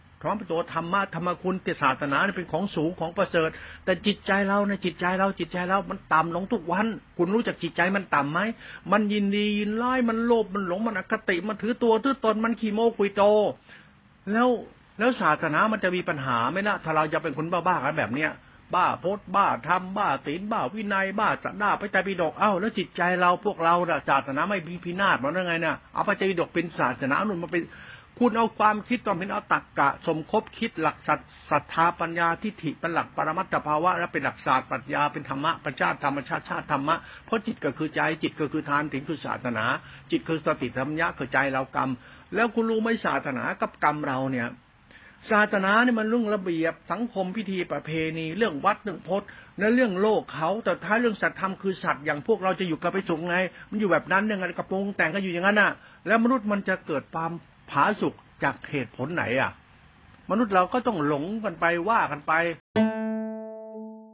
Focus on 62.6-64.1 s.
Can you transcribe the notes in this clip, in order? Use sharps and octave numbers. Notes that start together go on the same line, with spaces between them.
A3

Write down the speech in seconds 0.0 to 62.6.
พร้อมตัวธรรมะธรรมคุณศาสนาเป็นของสูงของประเสริฐแต่จิตใจเราในจิตใจเราจิตใจเรา มันต่ำลงทุกวันคุณรู้จักจิตใจมันต่ำไหมมันยินดียินไล่มันโลภมันหลงมันอคติมันถือตัวถือตนมันขี้โมกุยโตแล้วแล้วศาสนามันจะมีปัญหาไหมนะถ้าเราจะเป็นคนบ้าๆกันแบบเนี้ยบ้าพดบ้าทำบ้าศีลบ้าวินัยบ้าจัดด้าไปใจปิดกเอ้าแล้วจิตใจเราพวกเราศาสนาไม่พินาศมันยังไงเนี่ยเอาไปใจปิดกเป็นศาสนาหนุนมาเป็นคุณเอาความคิดตอนเป็นเอาตักกะ สมคบคิดหลักสัตศรัทธาปัญญาทิฏฐิเป็นหลักปรมัตถภาวะและเป็นหลักศาสตร์ปรัชญาเป็นธรรมะประชาติธรรมชาติชาติธรรมะเพราะจิตก็คือใจจิตก็คือทานถึงคือศาสนาจิตคือสติธรรมยะคือใจเรากรรมแล้วคุณรู้ไหมศาสนากับกรรมเราเนี่ยศาสนาเนี่ยมันเรื่องระเบียบสังคมพิธีประเพณี เรื่องวัดเรื่องพจน์และเรื่องโลกเขาแต่ท้ายเรื่องสัตธรรมคือสัตว์อย่างพวกเราจะอยู่กับไปสุงไงมันอยู่แบบนั้นยังไงกระโปรงแต่งกันอยู่อย่างนั้นน่ะแล้วมนุษย์มันจะเกิดความผาสุกจากเหตุผลไหนอะมนุษย์เราก็ต้องหลงกันไปว่ากันไป